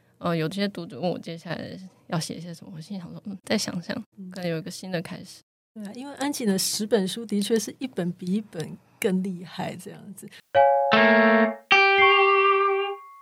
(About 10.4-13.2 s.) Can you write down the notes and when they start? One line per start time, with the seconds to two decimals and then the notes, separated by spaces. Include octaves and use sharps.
10.55 C#5 F5 G#5
10.93 A3 A#3
11.72 G4
11.98 C#6 C7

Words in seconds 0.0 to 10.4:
呃，有这些读者问我接下来要写些什么，我心里想说，嗯，再想想，可能有一个新的开始。对啊，因为安井的十本书的确是一本比一本更厉害，这样子。